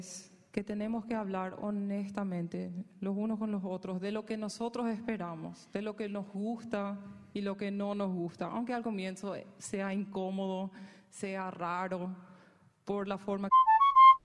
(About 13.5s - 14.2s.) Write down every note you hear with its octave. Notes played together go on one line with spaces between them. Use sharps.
C6
A5
C#6
C6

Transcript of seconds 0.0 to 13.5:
es que tenemos que hablar honestamente los unos con los otros de lo que nosotros esperamos, de lo que nos gusta y lo que no nos gusta, aunque al comienzo sea incómodo, sea raro por la forma